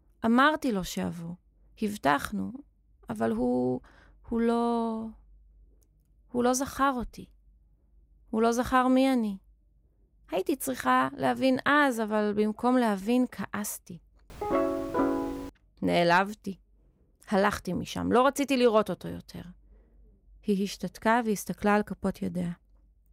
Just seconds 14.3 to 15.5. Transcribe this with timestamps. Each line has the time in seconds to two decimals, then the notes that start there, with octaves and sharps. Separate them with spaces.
14.41 G#4
14.50 C#4 E4 F#4 C#5 E5
14.94 C#4 E4 F#4 G#4 B4